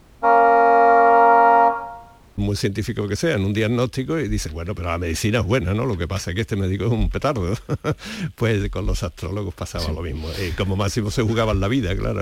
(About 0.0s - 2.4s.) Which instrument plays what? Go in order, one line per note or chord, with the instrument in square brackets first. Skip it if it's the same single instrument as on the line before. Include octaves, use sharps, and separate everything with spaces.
[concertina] A#3 C#4 A#4